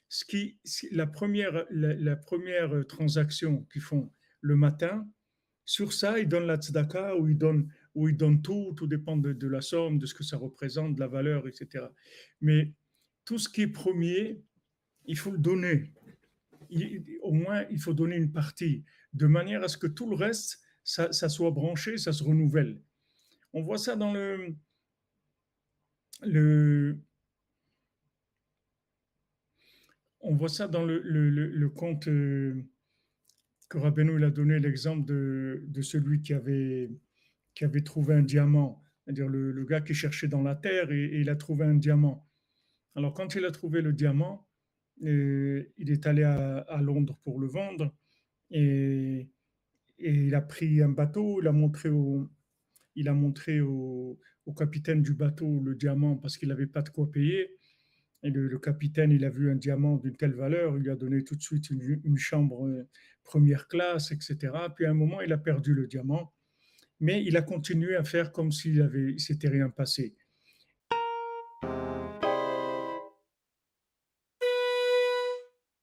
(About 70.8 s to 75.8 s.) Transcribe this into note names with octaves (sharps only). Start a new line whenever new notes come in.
A#4 A#5
E2 C3 G#3
C3 E4 G#4 C5 D5 D#5 G5 B5
B4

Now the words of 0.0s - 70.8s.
qui, la première, transaction qu'ils font le matin, sur ça, ils donnent la tzedaka ou ils donnent, ou ils donnent tout, tout dépend de, de, la somme, de ce que ça représente, de la valeur, etc. Mais tout ce qui est premier, il faut le donner. Au moins, il faut donner une partie, de manière à ce que tout le reste, ça, soit branché, ça se renouvelle. On voit ça dans le, le on voit ça dans le, le, le, conte euh, que Rabbeinu a donné l'exemple de, de, celui qui avait, qui avait trouvé un diamant, c'est-à-dire le, le, gars qui cherchait dans la terre et, il a trouvé un diamant. Alors quand il a trouvé le diamant, il est allé à, Londres pour le vendre et, il a pris un bateau, il a montré au, il a montré au, capitaine du bateau le diamant parce qu'il n'avait pas de quoi payer. Et le, capitaine, il a vu un diamant d'une telle valeur, il lui a donné tout de suite une, une, chambre euh, première classe, etc. Puis à un moment, il a perdu le diamant, mais il a continué à faire comme s'il avait, s'était rien passé.